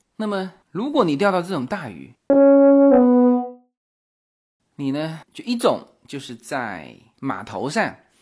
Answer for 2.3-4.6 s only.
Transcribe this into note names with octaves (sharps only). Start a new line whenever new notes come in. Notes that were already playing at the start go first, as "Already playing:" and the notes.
Already playing: C#4
B3